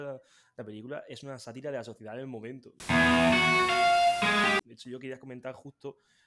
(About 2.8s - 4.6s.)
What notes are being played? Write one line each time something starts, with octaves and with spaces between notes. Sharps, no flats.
E2
F#4
F5
G#3
G4